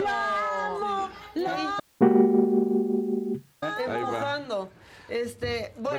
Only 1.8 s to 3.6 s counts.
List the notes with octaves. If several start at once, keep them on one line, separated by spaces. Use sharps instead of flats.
G#3 A#3 F#4 G4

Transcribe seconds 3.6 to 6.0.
empujando. Este, bueno.